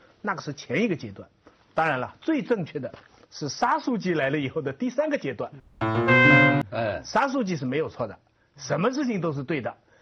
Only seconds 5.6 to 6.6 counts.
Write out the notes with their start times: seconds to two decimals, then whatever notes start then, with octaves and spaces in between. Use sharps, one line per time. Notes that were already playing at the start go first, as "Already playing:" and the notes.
5.81 A2
5.95 A#2
6.08 B2 C5
6.25 D3
6.30 C#3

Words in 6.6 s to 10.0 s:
哎沙书记是没有错的，什么事情都是对的。